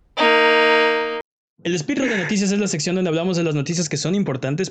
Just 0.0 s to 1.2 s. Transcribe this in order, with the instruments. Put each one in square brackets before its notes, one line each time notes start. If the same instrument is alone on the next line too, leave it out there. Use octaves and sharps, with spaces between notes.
[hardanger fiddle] A#3 D#4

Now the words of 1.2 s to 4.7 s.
El speedrun de noticias es la sección donde hablamos de las noticias que son importantes,